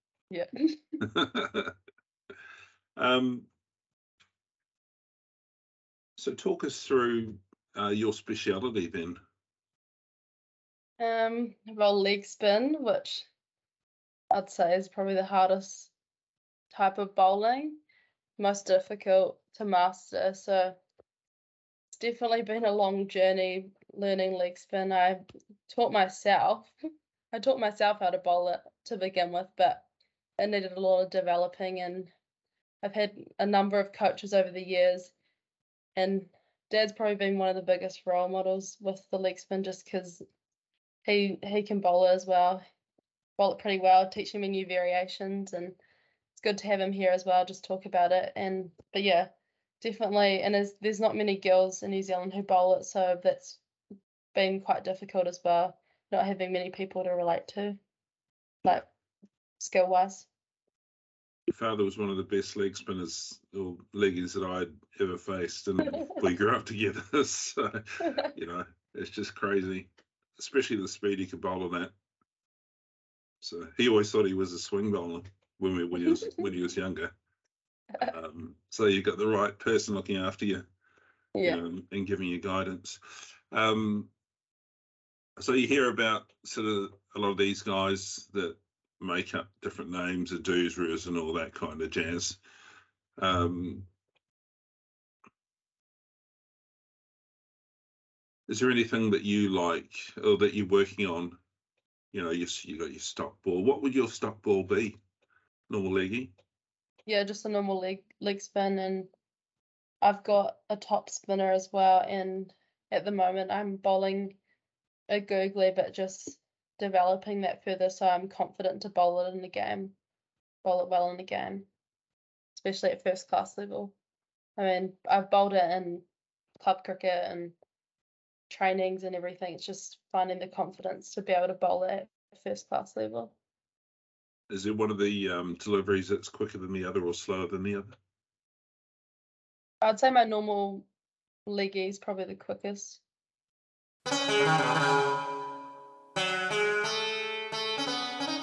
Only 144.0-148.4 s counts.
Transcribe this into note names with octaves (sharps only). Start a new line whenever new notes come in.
B3
C#4
G#3
C#3
D#3
C#3
B2
D#3
C#3
F#3
G#3
A3
A3
C#4
B3
C#4
D#4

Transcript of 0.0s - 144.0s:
yeah. um, so talk us through uh, your speciality then. Um, well, leg spin, which I'd say is probably the hardest type of bowling, most difficult to master. So it's definitely been a long journey learning leg spin. I taught myself, I taught myself how to bowl it to begin with, but it needed a lot of developing, and I've had a number of coaches over the years, and Dad's probably been one of the biggest role models with the leg spin, just because he he can bowl it as well, bowl it pretty well, teaching me new variations, and it's good to have him here as well, just talk about it. And but yeah, definitely. And there's there's not many girls in New Zealand who bowl it, so that's been quite difficult as well, not having many people to relate to, like skill wise. Your father was one of the best leg spinners or leggies that I'd ever faced, and we grew up together. So, you know, it's just crazy, especially the speed he could bowl on that. So he always thought he was a swing bowler when we when he was when he was younger. Um, so you've got the right person looking after you. yeah. um, and giving you guidance. Um, so you hear about sort of a lot of these guys that make up different names, the Doosras and all that kind of jazz. Um, is there anything that you like or that you're working on? You know, you you got your stock ball. What would your stock ball be? Normal leggy. Yeah, just a normal leg leg spin, and I've got a top spinner as well. And at the moment, I'm bowling a googly, but just developing that further, so I'm confident to bowl it in the game, bowl it well in the game, especially at first class level. I mean, I've bowled it in club cricket and trainings and everything. It's just finding the confidence to be able to bowl it at first class level. Is it one of the um, deliveries that's quicker than the other or slower than the other? I'd say my normal leggy is probably the quickest.